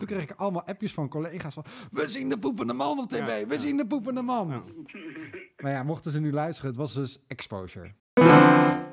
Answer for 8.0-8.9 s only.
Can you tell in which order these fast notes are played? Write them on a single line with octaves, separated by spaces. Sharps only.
B3 E3 F3 D3 C4